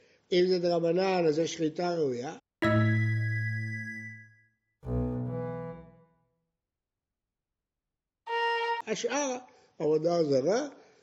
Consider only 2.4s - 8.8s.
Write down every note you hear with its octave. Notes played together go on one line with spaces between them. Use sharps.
A2 E4 D#5 E6 G#6 B6
B1
E3
A#4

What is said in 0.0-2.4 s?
אם זה דרבנן, אז זה שחיטה ראויה.